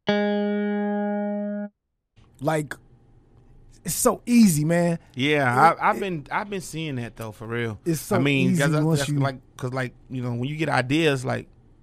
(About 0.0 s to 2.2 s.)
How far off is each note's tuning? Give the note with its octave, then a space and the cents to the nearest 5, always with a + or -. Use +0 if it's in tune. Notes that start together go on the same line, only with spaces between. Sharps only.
G#3 -15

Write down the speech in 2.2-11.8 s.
like it's so easy, man. Yeah, It- I, I've been I've been seeing that though for real. It's so I mean, easy that's- once you- like because like you know when you get ideas, like